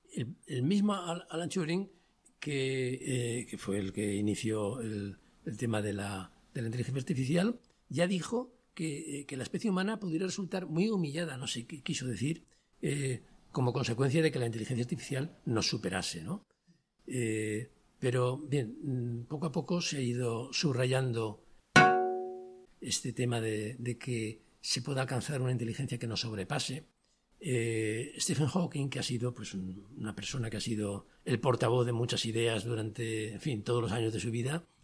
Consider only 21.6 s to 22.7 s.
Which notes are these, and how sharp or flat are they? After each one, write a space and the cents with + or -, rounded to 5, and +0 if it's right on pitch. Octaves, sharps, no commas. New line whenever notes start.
A#3 +0 F#4 +0 C#5 +0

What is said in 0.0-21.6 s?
el, mismo Alan Turing, que, que, fue el que inició el, tema de la, de la, inteligencia artificial, ya dijo que, que, la especie humana pudiera resultar muy humillada, no sé qué quiso decir, como consecuencia de que la inteligencia artificial nos superase, ¿no? pero bien, poco a poco se ha ido subrayando